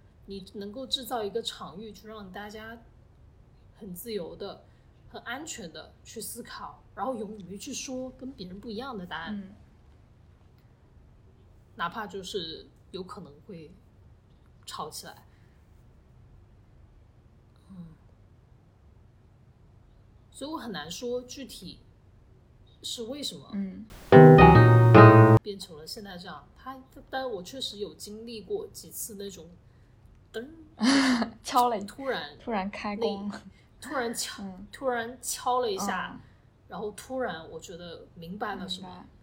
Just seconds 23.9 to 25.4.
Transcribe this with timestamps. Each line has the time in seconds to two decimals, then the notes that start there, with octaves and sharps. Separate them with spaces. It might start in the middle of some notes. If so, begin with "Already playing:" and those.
24.12 C3 D#3 B3 B4
24.38 C#2 E3 F#3 D#5 G#5
24.55 A#2 D#4
24.94 A2 G#3 D#4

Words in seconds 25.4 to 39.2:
变成了现在这样。他，但我确实有经历过几次那种噔，敲了突然突然开光，突然敲，嗯。突然敲了一下，嗯然后突然我觉得明白了什么